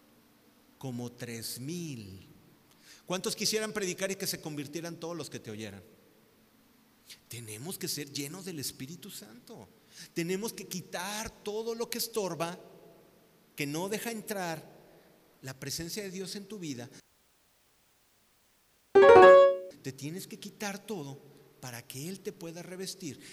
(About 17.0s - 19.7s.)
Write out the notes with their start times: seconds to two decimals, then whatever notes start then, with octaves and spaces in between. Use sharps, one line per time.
18.95 G4
19.02 C#5
19.09 A#4
19.15 F#4
19.22 C#5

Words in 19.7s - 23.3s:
Te tienes que quitar todo para que Él te pueda revestir.